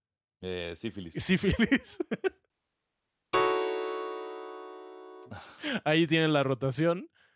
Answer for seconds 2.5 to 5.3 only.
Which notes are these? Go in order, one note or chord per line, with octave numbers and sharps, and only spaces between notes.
D#4 E4 F#4 A4 C#5 D#5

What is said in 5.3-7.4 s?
Ahí tienen la rotación.